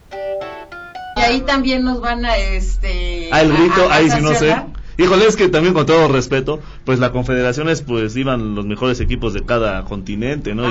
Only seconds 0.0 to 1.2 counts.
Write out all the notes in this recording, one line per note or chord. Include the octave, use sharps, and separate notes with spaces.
D4 G4
E4 F#4 A4 C#5
F4
F#5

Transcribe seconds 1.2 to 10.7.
y ahí también nos van a, este... Ah, el grito, a- a ahí sí no sé. Híjole, es que también con todo respeto, pues la confederaciones pues iban los mejores equipos de cada continente, ¿no?